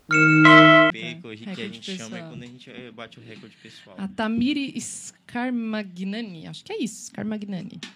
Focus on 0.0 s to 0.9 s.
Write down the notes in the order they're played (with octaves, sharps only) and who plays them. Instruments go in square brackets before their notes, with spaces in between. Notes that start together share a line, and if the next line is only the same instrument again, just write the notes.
[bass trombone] D#3 [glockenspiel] F6 C#7 E7
[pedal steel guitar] E5 [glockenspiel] C6 E7 G7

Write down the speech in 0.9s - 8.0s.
que, a Recorde gente chama é pessoal. quando a gente bate o recorde pessoal. A Tamiri Scarmagnani, acho que é isso, Scarmagnani.